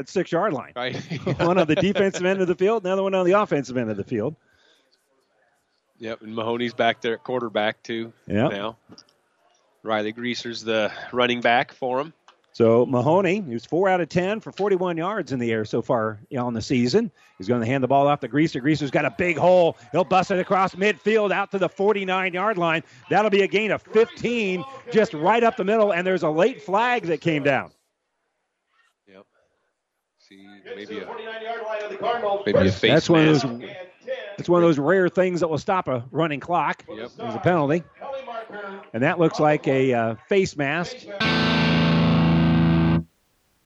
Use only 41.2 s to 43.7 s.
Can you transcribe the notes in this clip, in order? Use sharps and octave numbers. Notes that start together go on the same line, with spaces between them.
E2 A3